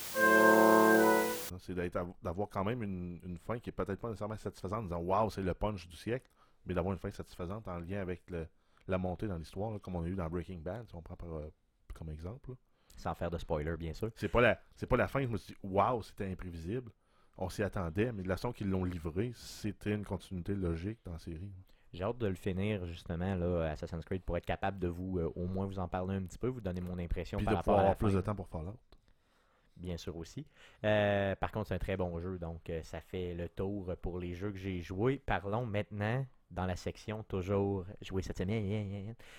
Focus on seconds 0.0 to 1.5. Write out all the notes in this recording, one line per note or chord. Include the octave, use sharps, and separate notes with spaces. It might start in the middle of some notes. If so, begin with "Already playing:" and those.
A2 F#3 C5
C5
B4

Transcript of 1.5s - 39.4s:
hein. C'est d'avoir quand même une, une fin qui est peut-être pas nécessairement satisfaisante en disant Waouh, c'est le punch du siècle, mais d'avoir une fin satisfaisante en lien avec le- la montée dans l'histoire, comme on a eu dans Breaking Bad, si on prend par, euh, comme exemple. Sans faire de spoiler, bien sûr. C'est pas la c'est pas la fin, je me suis dit Waouh, c'était imprévisible. On s'y attendait, mais de la façon qu'ils l'ont livré, c'était une continuité logique dans la série. J'ai hâte de le finir, justement, là, Assassin's Creed, pour être capable de vous, euh, au moins, vous en parler un petit peu, vous donner mon impression Puis par de rapport pouvoir à la avoir plus fin. de temps pour Fallout. bien sûr aussi. Euh, par contre, c'est un très bon jeu, donc euh, ça fait le tour pour les jeux que j'ai joués. Parlons maintenant, dans la section toujours joué cette semaine,